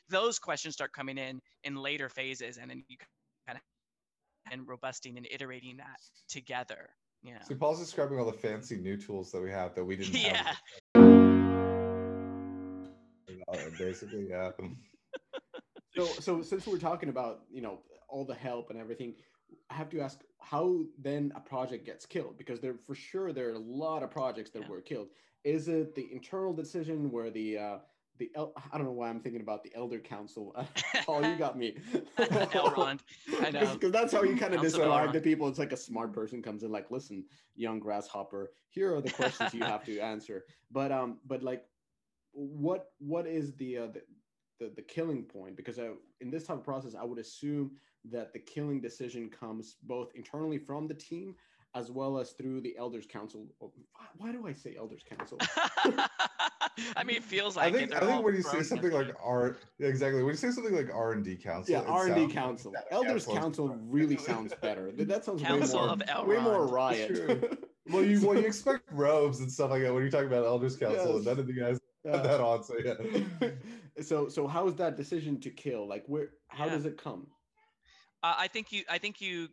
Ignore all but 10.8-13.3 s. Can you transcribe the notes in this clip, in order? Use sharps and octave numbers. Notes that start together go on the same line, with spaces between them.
F#2 A#3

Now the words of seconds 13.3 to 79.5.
have. Basically, yeah. So, so since we're talking about you know all the help and everything, I have to ask how then a project gets killed because there for sure there are a lot of projects that Yeah. were killed. Is it the internal decision where the uh, the el- I don't know why I'm thinking about the elder council. Paul, you got me. Elrond. I know. Because that's how you kind of describe the people. It's like a smart person comes in, like, listen, young grasshopper, here are the questions you have to answer. But um, but like, what what is the uh, the, the the killing point? Because I, in this type of process, I would assume that the killing decision comes both internally from the team as well as through the elders council. Oh, Why do I say elders council? I mean, it feels like I think it. I think when you say something like R, yeah, exactly. When you say something like R and D council, yeah, R and D council. Yeah, Elders close. council really sounds better. That sounds Council way more, of Elrond. way more riot. Well, you well you expect robes and stuff like that when you're talking about elders council, Yes. and none of the guys Yeah. have that on. So yeah. so so how is that decision to kill like where how Yeah. does it come Uh, I think you. I think you.